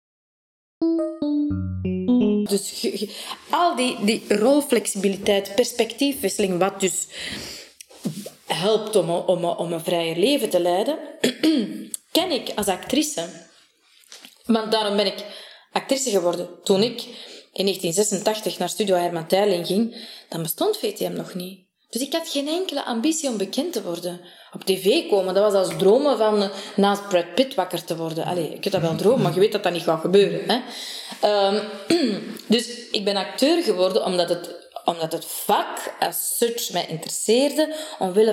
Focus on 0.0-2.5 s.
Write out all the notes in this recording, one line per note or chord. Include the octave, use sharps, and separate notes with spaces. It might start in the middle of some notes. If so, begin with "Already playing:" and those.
E4
D#5
D4
F#2
F#3
B3
G#3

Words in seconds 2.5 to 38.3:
Dus al die, die rolflexibiliteit, perspectiefwisseling, wat dus helpt om, om, om een vrijer leven te leiden, ken ik als actrice. Want daarom ben ik actrice geworden. Toen ik in 1986 naar Studio Herman Teiling ging, dan bestond VTM nog niet. Dus ik had geen enkele ambitie om bekend te worden. Op tv komen, dat was als dromen van uh, naast Brad Pitt wakker te worden. Allee, ik heb dat wel dromen, maar je weet dat dat niet gaat gebeuren. Hè? Um, dus ik ben acteur geworden omdat het, omdat het vak als such mij interesseerde, omwille